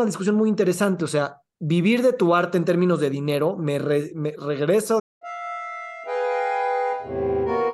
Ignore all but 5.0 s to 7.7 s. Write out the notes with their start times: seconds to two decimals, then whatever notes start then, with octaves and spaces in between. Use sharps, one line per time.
5.23 E5 F5
6.07 G#4 B4 D#5 F5 G5
7.01 E2 A2 C3
7.46 A#3 B3 F#4 A#4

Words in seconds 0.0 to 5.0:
discusión muy interesante, o sea, vivir de tu arte en términos de dinero, me, regreso